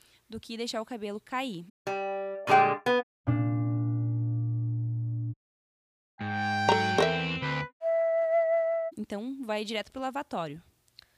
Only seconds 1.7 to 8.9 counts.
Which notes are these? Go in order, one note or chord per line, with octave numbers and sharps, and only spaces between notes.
G3
A#2 D3 G3 G#3 G5
B3
A#2 D4
G#2 G5
F#3 A4 A#5
E2 C4 A4 A#4 E5
D2 B4
E5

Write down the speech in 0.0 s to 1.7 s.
do que deixar o cabelo cair.